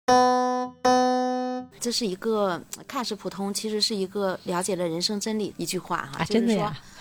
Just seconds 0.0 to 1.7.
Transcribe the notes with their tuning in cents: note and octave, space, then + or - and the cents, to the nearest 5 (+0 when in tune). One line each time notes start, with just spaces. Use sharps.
B3 +25
B3 +35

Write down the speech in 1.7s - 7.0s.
这是一个呃看似普通，其实是一个了解了人生真理一句话哈，啊，就是说真的呀，